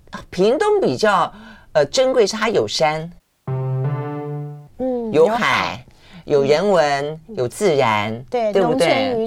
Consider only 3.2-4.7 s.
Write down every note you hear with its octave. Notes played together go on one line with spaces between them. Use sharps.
C3
D3